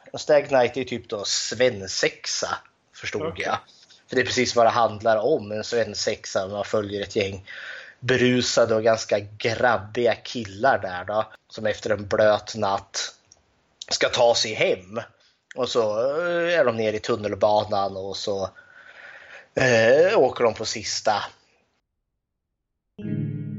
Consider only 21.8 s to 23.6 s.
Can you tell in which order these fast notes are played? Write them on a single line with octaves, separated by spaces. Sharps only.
G#3 A2 E3 D3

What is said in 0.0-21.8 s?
Och Stag Night är typ då svensexa, förstod okay. jag. För det är precis vad det handlar om. En svensexa. Man följer ett gäng berusade och ganska grabbiga killar där då. Som efter en blöt natt ska ta sig hem. Och så eh, är de nere i tunnelbanan och så eh, åker de på sista